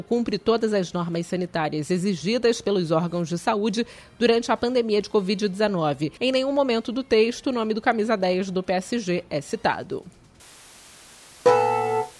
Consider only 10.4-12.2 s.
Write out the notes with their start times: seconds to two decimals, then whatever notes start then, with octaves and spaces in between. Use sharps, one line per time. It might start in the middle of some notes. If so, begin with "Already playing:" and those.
11.46 A#2 B3 A4 B4